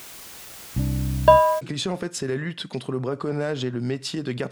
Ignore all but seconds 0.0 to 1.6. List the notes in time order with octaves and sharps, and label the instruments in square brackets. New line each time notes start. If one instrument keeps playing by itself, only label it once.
[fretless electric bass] C2 D4
[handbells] D#5 [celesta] B5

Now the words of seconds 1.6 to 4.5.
cliché, en fait, c'est la lutte contre le braconnage et le métier de garde